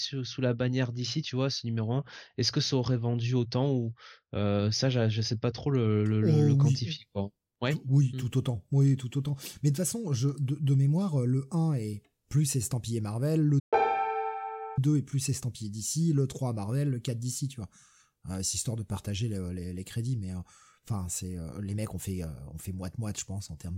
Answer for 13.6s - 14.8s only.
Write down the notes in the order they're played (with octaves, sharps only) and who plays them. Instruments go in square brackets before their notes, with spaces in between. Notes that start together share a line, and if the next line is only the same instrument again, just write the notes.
[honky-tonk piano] A4 G5